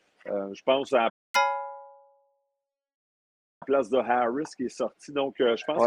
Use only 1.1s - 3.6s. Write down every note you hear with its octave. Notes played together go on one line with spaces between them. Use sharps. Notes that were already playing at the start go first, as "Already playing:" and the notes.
C#5 G#5 B5 F6 C7